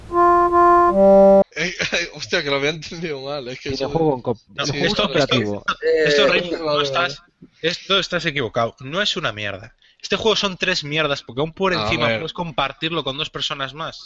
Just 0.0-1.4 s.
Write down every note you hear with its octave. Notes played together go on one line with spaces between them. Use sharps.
F4
F4
G3